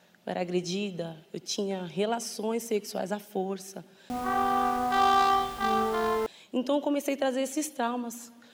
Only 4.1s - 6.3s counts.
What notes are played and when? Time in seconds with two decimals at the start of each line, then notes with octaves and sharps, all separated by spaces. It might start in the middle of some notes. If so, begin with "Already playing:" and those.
Already playing: B3
4.25 G4
4.91 G4
5.59 A3 G4
5.93 F4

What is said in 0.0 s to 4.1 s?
Eu era agredida, eu tinha relações sexuais à força.